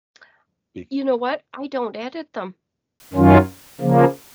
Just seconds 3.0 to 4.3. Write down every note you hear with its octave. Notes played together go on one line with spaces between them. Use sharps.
F#2 D#3 F#3 C#4 F4
C#3 F3 A#3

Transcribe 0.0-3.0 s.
Be- You know what? I don't edit them.